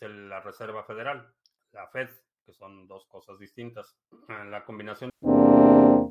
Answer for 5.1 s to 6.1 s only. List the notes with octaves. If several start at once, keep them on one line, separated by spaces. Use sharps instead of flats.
E2 C3 A#3 C4 D4